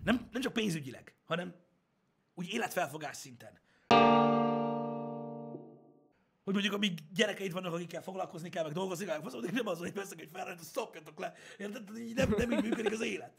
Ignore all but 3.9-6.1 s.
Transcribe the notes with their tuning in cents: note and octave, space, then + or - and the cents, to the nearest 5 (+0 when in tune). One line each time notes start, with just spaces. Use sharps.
D3 +0 A#3 +0 G4 +25